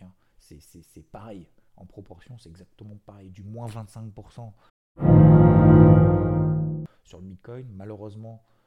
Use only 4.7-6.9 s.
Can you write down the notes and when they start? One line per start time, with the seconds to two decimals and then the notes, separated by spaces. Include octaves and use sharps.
5.00 A1 G2 D#3 F3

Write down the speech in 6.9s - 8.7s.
sur le Bitcoin, malheureusement,